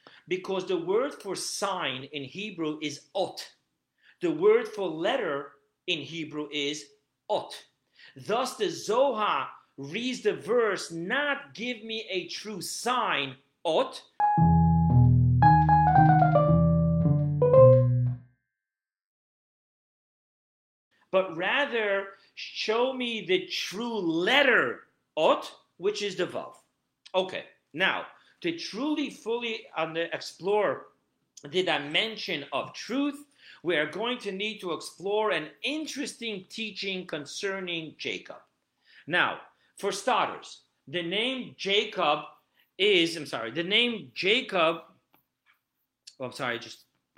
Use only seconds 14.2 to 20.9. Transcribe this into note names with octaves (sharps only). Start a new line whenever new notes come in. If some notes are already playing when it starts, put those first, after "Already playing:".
Already playing: G#5
E2 C3 E3
E2 B2
D#2 D#3 G#5
G#5
F#5
C2 C3 D#3 G5
F#5
F5
D5
E2 C3 E3
F#2
D3
B4
C2 B2 C5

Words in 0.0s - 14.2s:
Because the word for sign in Hebrew is ot. The word for letter in Hebrew is ot. Thus, the Zohar reads the verse not give me a true sign, ot,